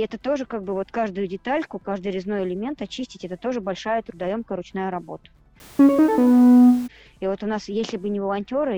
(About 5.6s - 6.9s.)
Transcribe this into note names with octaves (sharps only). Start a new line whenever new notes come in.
C#4
C#5
D#4
A4
B3